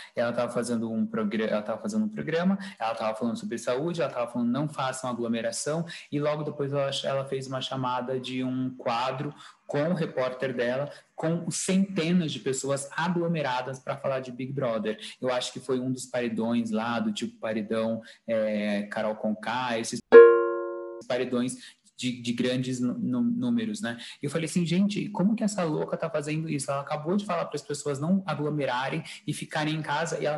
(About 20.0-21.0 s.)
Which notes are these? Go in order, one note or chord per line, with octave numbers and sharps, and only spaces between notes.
F4 A#4 C#5